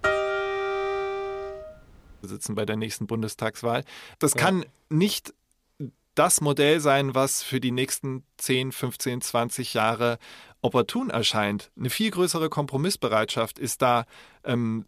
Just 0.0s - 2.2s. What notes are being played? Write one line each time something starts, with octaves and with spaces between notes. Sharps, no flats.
G4 D#5 F6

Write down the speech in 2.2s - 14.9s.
sitzen bei der nächsten Bundestagswahl. Das ja. kann nicht das Modell sein, was für die nächsten 10, 15, 20 Jahre opportun erscheint. Eine viel größere Kompromissbereitschaft ist da ähm,